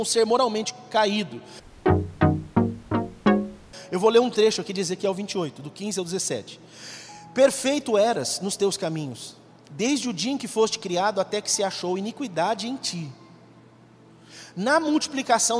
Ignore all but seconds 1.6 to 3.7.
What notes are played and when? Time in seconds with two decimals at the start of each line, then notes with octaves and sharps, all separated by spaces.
1.86 F#2 D#3 G#3 D#4 F#4
2.21 F#2 D#3 G#3 D#4 F#4
2.56 G#2 F#3 A#3
2.91 G#2 F#3 A#3
3.26 G#2 G#3 F#4 C#5